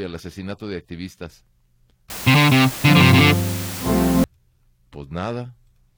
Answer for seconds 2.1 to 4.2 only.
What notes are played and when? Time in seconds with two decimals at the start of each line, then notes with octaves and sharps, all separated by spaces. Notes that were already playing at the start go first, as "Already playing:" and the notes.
2.27 C3
2.35 D3
2.52 C3
2.85 G2 D3 F3 C4
2.95 D3
3.01 C3
3.14 C3
3.18 D3
3.83 C2 C3 F3 A3 C4